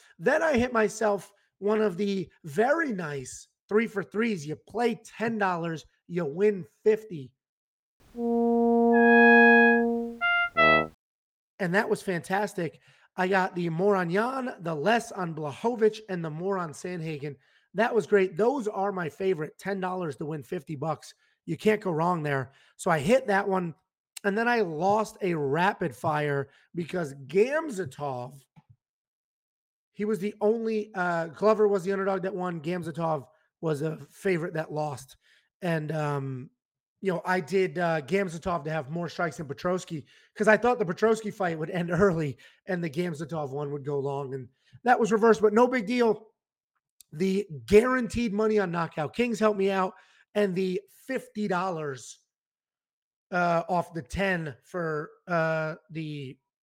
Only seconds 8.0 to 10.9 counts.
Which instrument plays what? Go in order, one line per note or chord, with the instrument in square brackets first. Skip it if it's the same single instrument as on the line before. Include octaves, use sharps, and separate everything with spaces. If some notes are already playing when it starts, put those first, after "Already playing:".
[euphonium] A#3
[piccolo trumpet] G#5
F5
[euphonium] D#2 [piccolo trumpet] E5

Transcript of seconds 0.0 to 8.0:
Then I hit myself one of the very nice three for threes. You play $10, you win 50.